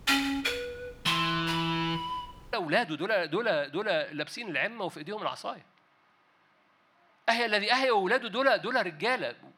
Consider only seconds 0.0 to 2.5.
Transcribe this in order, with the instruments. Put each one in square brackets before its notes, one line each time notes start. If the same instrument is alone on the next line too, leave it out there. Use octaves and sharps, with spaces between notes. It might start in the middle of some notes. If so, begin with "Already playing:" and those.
[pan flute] C#4
B4
[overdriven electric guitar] E3 [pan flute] C6
[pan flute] B5